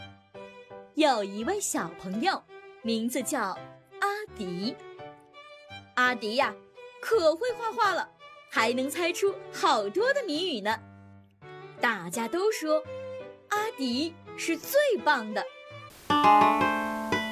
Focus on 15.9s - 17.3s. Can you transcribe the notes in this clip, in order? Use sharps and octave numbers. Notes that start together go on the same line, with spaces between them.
D4
G#3
A3
C5
B4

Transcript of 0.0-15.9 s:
有一位小朋友，名字叫阿迪。阿迪呀，可会画画了，还能猜出好多的谜语呢。大家都说阿迪是最棒的。